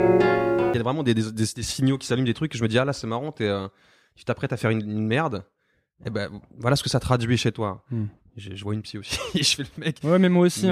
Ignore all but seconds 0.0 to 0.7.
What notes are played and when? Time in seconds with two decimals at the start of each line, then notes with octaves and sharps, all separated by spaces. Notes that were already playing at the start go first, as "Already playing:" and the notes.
Already playing: A#2 F#3 G#4
0.20 C#4 F4
0.59 B3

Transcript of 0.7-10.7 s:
y a vraiment des, des, des, des signaux qui s'allument des trucs que je me dis ah là c'est marrant t'es euh, tu t'apprêtes à faire une, une merde et ben voilà ce que ça traduit chez toi Hmm. je, je vois une psy aussi je fais le mec Ouais, mais moi aussi, Mais,